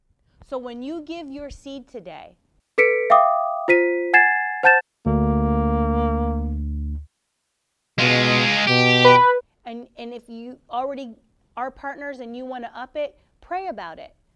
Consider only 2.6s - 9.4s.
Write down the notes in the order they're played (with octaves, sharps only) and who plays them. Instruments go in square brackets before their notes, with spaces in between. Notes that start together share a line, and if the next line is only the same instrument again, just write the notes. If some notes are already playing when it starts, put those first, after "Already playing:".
[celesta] A4 B4 B6 C#7 D7
E5 F5 G5 D6 D#6
F4 C5 B6 D#7
F#5 G#5 G#6 A6 C7 E7
C5 F#5 A5 G6 A6 E7
[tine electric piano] D2 [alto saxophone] A#3
[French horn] B2 [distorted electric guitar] G#3 F4
[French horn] B2 [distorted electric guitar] G4
[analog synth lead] B4